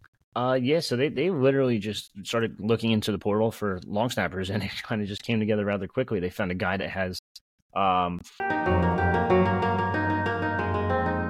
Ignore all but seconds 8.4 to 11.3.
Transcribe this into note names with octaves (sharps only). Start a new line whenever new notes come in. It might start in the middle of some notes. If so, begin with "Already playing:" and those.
Already playing: A#3 G4
D#4
F2 F#3
A#3
F2 G4
A#3
G2 F#3
A#3
A#3
A#3
D#4
D#4
A#3
D#4
F#2 G#3
G#3
F2 C4
D#4